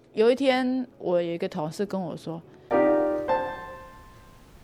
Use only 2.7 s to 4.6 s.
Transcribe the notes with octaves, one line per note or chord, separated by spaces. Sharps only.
D#4 F4 G4 A#4 D5
C5 A5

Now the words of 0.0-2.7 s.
有一天，我有一个同事跟我说